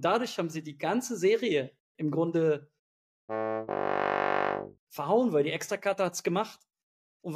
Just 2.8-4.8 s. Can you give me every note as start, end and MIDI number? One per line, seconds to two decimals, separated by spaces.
3.29 3.59 45
3.69 4.66 31